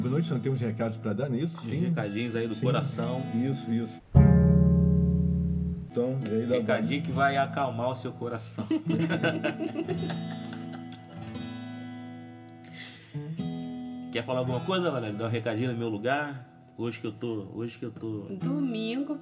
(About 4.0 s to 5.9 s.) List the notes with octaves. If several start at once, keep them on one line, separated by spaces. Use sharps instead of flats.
D#2 C#3 F3 G#3